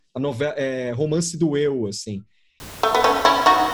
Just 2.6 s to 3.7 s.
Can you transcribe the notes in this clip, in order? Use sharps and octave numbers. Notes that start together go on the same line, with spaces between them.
A3
B3
A3 C#4
C#4 E4
D#4 F#4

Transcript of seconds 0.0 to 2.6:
a novela, é, romance do eu, assim.